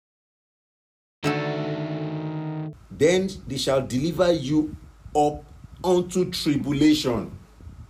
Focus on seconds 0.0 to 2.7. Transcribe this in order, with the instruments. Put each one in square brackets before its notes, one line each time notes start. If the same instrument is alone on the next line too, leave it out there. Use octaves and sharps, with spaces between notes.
[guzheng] D3 A3 A4 [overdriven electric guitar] D#3 F#4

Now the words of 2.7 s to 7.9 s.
then they shall deliver you up unto tribulation.